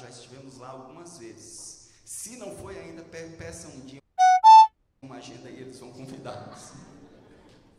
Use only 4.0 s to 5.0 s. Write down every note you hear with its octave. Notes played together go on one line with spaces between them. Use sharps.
F#5
A5